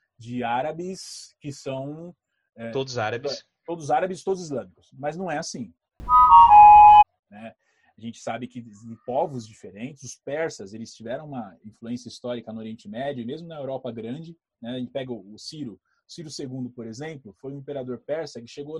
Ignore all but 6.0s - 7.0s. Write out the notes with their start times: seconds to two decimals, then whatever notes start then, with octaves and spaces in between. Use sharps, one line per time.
6.09 B5 D#6
6.29 A#5 C#6
6.48 G#5 B5